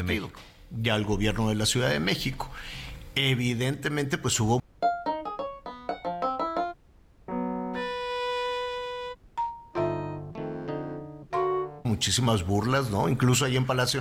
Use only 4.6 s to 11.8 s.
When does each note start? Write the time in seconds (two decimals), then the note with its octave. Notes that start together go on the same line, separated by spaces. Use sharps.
4.82 F5
5.06 D#4
5.25 G#4
5.39 C#5
5.66 B3
5.89 F#5
6.05 F3
6.22 C4
6.39 E4
6.57 F4
7.28 F#3 B3
7.75 B4 A6
9.38 A#5
9.75 G1 D#4 F4 A4 C5 E5
10.35 F2 D#3 A3
10.68 D3 D#4
11.33 D3 F#4 A#4 F5 A#5 C6